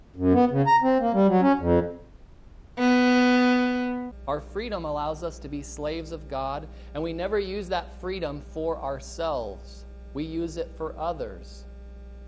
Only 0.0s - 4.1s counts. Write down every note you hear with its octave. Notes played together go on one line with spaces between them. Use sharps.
F#2
B3
C#3
A#5
C4
A#3
G3
F#3
C#4
F2
B3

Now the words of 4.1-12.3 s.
Our freedom allows us to be slaves of God, and we never use that freedom for ourselves. We use it for others.